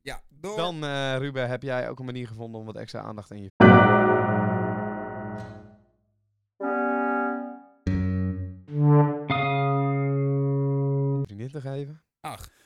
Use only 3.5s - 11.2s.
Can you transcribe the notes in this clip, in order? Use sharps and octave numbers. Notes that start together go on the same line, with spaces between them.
A#1 G#2 F#3 D6 F#6 B6
G3 B3 C#4
F#2
D3
C#3 F5 D#6